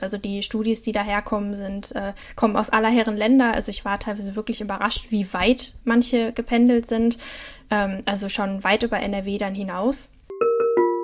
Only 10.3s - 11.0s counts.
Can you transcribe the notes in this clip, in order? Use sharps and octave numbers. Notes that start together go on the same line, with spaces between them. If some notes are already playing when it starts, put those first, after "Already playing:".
Already playing: G4
A#4
A#4
F4